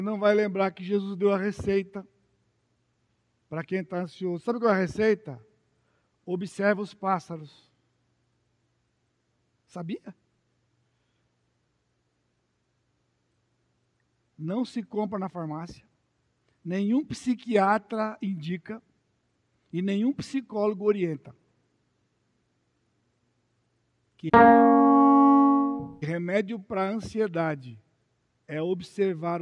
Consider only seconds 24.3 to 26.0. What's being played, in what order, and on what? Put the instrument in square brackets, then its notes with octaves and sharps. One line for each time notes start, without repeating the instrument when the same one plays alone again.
[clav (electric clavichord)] A#3 [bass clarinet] C#4